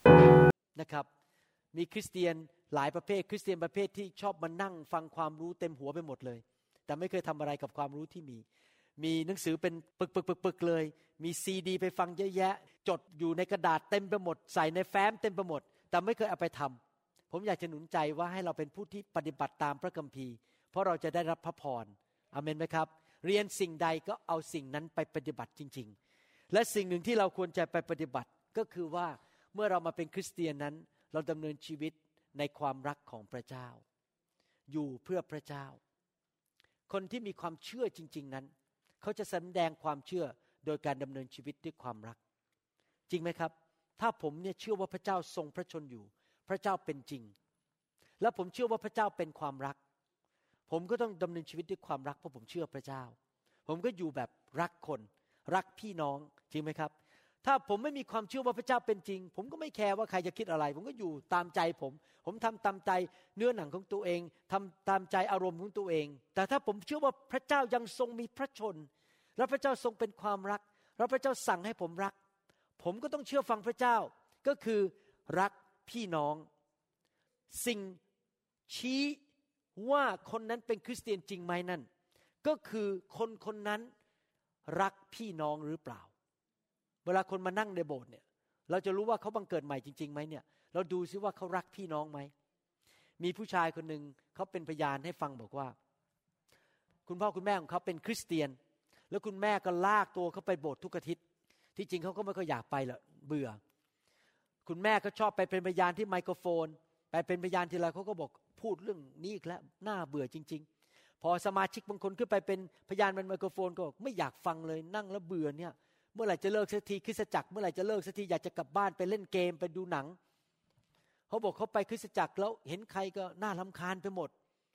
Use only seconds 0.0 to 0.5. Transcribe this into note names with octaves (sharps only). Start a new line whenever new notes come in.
E2 D3 F#3 B4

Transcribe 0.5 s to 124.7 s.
นะครับมีคริสเตียนหลายประเภท คริสเตียนประเภทที่ชอบมานั่งฟังความรู้เต็มหัวไปหมดเลยแต่ไม่เคยทำอะไรกับความรู้ที่มีมีหนังสือเป็นปึกปึกปึกปึกเลยมีซีดี ไปฟังเยอะแยะจดอยู่ในกระดาษเต็มไปหมด ใส่ในแฟ้มเต็มไปหมด แต่ไม่เคยเอาไปทำผมอยากจะหนุนใจว่าให้เราเป็นผู้ที่ปฏิบัติตามพระคัมภีร์เพราะเราจะได้รับพระพรอเมนไหมครับเรียนสิ่งใดก็เอาสิ่งนั้นไปปฏิบัติจริงๆ และสิ่งหนึ่งที่เราควรจะไปปฏิบัติก็คือว่าเมื่อเรามาเป็นคริสเตียนนั้นเราดำเนินชีวิตในความรักของพระเจ้าอยู่เพื่อพระเจ้าคนที่มีความเชื่อจริง ๆนั้นเขาจะแสดงความเชื่อโดยการดำเนินชีวิตด้วยความรักจริงไหมครับถ้าผมเนี่ยเชื่อว่าพระเจ้าทรงพระชนอยู่พระเจ้าเป็นจริงและผมเชื่อว่าพระเจ้าเป็นความรักผมก็ต้องดำเนินชีวิตด้วยความรักเพราะผมเชื่อพระเจ้าผมก็อยู่แบบรักคนรักพี่น้องจริงไหมครับถ้าผมไม่มีความเชื่อว่าพระเจ้าเป็นจริง ผมก็ไม่แคร์ว่าใครจะคิดอะไร ผมก็อยู่ตามใจผมผมทำตามใจเนื้อหนังของตัวเองทำตามใจอารมณ์ของตัวเอง แต่ถ้าผมเชื่อว่าพระเจ้ายังทรงมีพระชนและพระเจ้าทรงเป็นความรักแล้วพระเจ้าสั่งให้ผมรักผมก็ต้องเชื่อฟังพระเจ้าก็คือรักพี่น้องสิ่งชี้ว่าคนนั้นเป็นคริสเตียนจริงไหมนั่นก็คือคนคนนั้นรักพี่น้องหรือเปล่าเวลาคนมานั่งในโบสถ์เนี่ยเราจะรู้ว่าเขาบังเกิดใหม่จริงๆไหมเนี่ย เราดูซิว่าเขารักพี่น้องไหมมีผู้ชายคนหนึ่งเขาเป็นพยานให้ฟังบอกว่าคุณพ่อคุณแม่ของเขาเป็นคริสเตียนแล้วคุณแม่ก็ลากตัวเขาไปโบสถ์ทุกอาทิตย์ที่จริงเขาก็ไม่ค่อยอยากไปหรอกเบื่อคุณแม่ก็ชอบไปเป็นพยานที่ไมโครโฟนไปเป็นพยานทีไรเขาก็บอกพูดเรื่องนี้อีกแล้วน่าเบื่อจริง ๆ พอสมาชิกบางคนขึ้นไปเป็นพยานเป็นไมโครโฟนก็บอกไม่อยากฟังเลยนั่งแล้วเบื่อเนี่ยเมื่อไหร่จะเลิกสักทีคริสจักรเมื่อไหร่จะเลิกสักทีอยากจะกลับบ้านไปเล่นเกมไปดูหนังเขาบอกเขาไปคริสจักรแล้วเห็นใครก็น่าลำคาญไปหมด